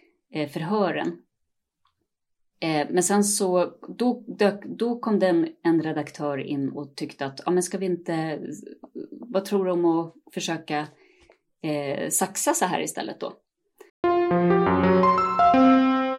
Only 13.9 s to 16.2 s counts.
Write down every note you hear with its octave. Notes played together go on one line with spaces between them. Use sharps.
F4
F3
G4
F#2
F#3
C6
E6
F5
C4